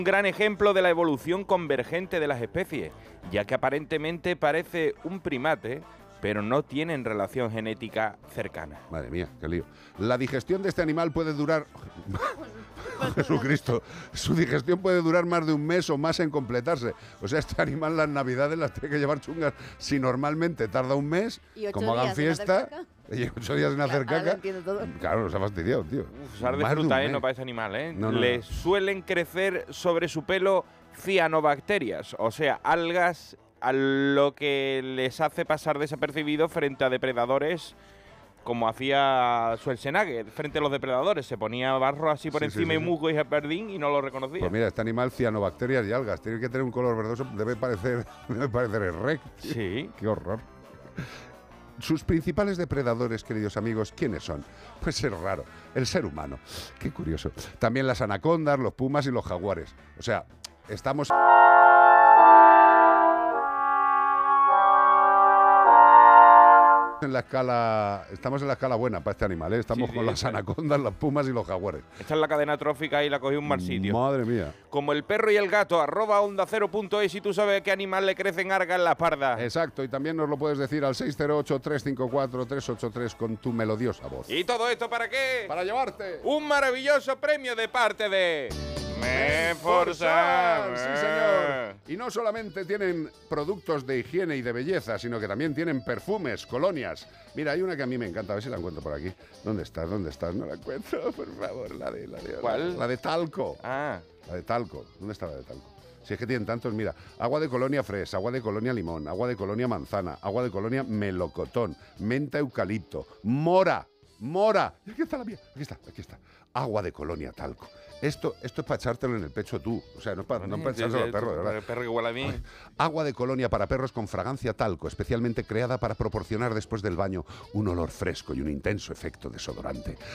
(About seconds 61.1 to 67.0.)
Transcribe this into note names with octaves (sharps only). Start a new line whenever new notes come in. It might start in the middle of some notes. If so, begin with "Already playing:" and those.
Already playing: A3 C#4 F4
A#5
A5
A#3 E4 G4
C#4 G4
C#6
G3 C#4 G4
A#3 D4 F4 A#5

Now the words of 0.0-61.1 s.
gran ejemplo de la evolución convergente de las especies, ya que aparentemente parece un primate, pero no tienen relación genética cercana. Madre mía, qué lío. La digestión de este animal puede durar. Jesucristo. Su digestión puede durar más de un mes o más en completarse. O sea, este animal las navidades las tiene que llevar chungas. Si normalmente tarda un mes, como hagan fiesta, y ocho días sin hacer caca. Claro, nos ha fastidiado, tío. Usar de Más fruta, ¿eh? No para ese animal, ¿eh? No, no, Le no. suelen crecer sobre su pelo cianobacterias, o sea, algas a lo que les hace pasar desapercibido frente a depredadores como hacía Schwarzenegger frente a los depredadores. Se ponía barro así por Sí, encima sí, y musgo y jardín y no lo reconocía. Pues mira, este animal, cianobacterias y algas, tiene que tener un color verdoso, debe parecer, debe parecer el rec. Sí. Qué horror. Sus principales depredadores, queridos amigos, ¿quiénes son? Pues es raro, el ser humano. Qué curioso. También las anacondas, los pumas y los jaguares. O sea, estamos